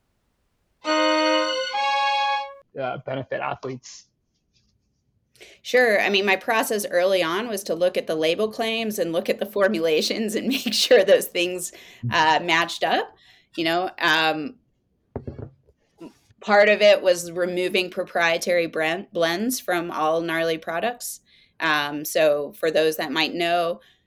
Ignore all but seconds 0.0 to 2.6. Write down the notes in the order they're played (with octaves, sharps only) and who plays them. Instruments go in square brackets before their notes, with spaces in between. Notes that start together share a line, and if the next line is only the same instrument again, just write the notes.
[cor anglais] D#4 [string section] C5 F#6
[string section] C#5 C#6 [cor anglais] G#5